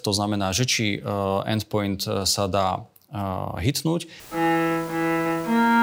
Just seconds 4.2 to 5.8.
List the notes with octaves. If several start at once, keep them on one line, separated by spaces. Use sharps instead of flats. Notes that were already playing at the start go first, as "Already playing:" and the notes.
E3
E3
A#3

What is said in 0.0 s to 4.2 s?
To znamená, že či e, endpoint e, sa dá e, hitnúť